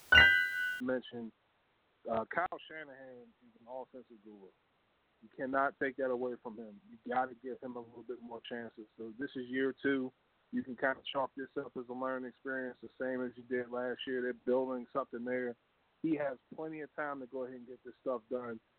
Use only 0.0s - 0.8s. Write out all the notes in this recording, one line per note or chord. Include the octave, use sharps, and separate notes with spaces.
F#6 G6 B6 F7